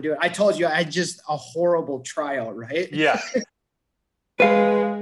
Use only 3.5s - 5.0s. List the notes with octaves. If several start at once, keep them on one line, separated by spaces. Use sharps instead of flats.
G#3 B4 F5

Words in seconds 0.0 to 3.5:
to do it. I told you I had just a horrible tryout, right? yeah,